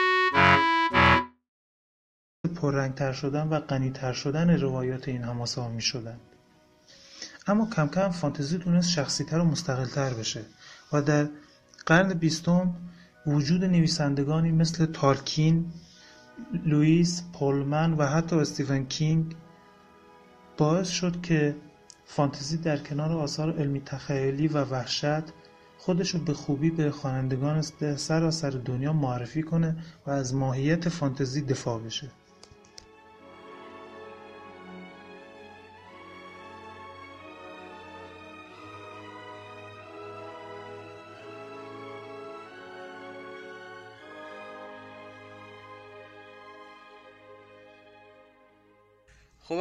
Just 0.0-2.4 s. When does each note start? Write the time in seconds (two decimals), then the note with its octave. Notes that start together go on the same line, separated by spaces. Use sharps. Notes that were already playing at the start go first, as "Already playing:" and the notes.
Already playing: F#4
0.33 F#2 C#3 F#3 E4
0.92 E2 B2 F#3 E4